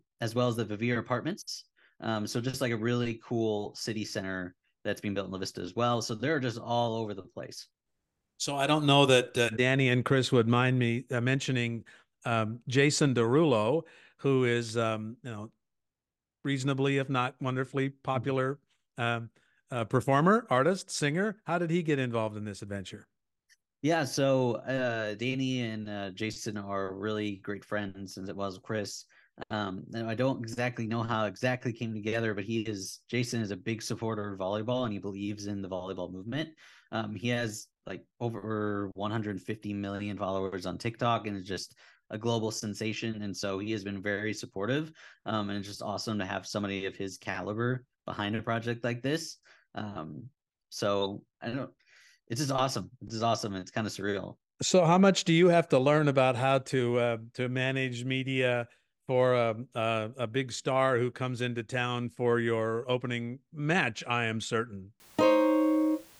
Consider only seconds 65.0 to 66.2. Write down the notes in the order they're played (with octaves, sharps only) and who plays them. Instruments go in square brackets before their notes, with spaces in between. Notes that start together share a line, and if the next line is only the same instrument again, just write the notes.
[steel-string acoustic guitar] D#4 C5 C#5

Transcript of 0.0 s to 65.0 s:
as well as the Vivier Apartments. Um, so just like a really cool city center that's being built in La Vista as well. So they're just all over the place. So I don't know that uh, Danny and Chris would mind me uh, mentioning um, Jason Derulo, who is um, you know reasonably, if not wonderfully popular um, uh, performer, artist, singer. How did he get involved in this adventure? Yeah, so uh, Danny and uh, Jason are really great friends, as it was Chris. Um, and I don't exactly know how exactly came together, but he is Jason is a big supporter of volleyball and he believes in the volleyball movement. Um, he has like over 150 million followers on TikTok and is just a global sensation. And so he has been very supportive. Um, and it's just awesome to have somebody of his caliber behind a project like this. Um, so I don't it's just awesome. It's just awesome. It's kind of surreal. So, how much do you have to learn about how to uh, to manage media for a, a, a big star who comes into town for your opening match? I am certain.